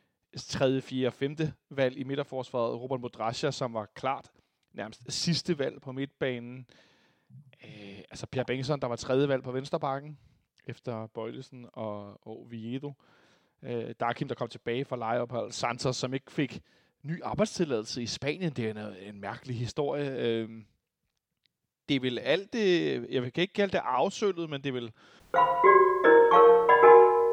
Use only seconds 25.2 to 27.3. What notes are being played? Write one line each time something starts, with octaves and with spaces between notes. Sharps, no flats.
C5 F5 B5
F#4 G4 D5
E4 A#4 C5 D5 D#5
A#4 C#5 F5 A5 C#6
D5 D#5 F#5 B5
F#4 A#4 D#5 G#5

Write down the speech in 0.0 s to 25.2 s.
tredje, fjerde, femte valg i midterforsvaret. Robert Modrasja, som var klart nærmest sidste valg på midtbanen. Øh, altså Pierre Bengtsson, der var tredje valg på venstrebakken efter Bøjlesen og, og Viedo. Øh, Darkim, der kom tilbage fra lejeophold. Santos, som ikke fik ny arbejdstilladelse i Spanien. Det er en, en mærkelig historie. Øh, det er vel alt det, jeg kan ikke kalde det afsøllet, men det er vel